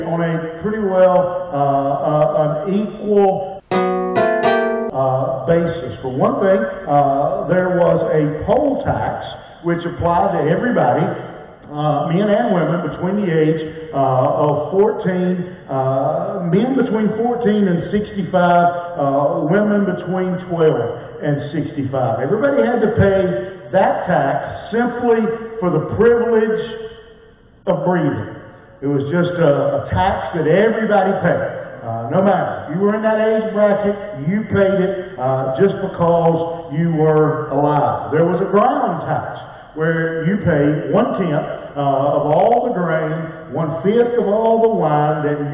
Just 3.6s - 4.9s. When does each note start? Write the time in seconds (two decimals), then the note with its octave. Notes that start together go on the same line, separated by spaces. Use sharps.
3.71 F#3 B3 F#4
4.16 A3 F4 B4
4.43 A3 A#3 G4 G5